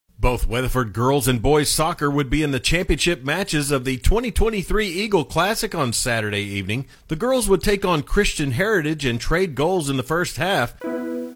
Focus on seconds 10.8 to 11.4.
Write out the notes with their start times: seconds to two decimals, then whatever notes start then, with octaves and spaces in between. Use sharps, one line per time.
10.81 B4
10.84 E4
10.87 B3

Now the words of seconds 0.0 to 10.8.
Both Weatherford girls and boys soccer would be in the championship matches of the 2023 Eagle Classic on Saturday evening. The girls would take on Christian Heritage and trade goals in the first half.